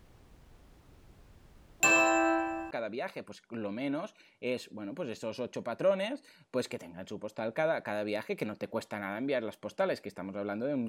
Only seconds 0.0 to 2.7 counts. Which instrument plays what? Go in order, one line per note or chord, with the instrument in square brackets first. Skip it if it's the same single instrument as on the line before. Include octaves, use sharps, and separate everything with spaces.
[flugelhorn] E4 [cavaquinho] C5 D5 G5 [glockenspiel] E7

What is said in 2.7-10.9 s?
cada viaje. Pues lo menos es, bueno, pues esos ocho patrones, pues que tengan su postal cada, cada viaje, que no te cuesta nada enviar las postales, que estamos hablando de un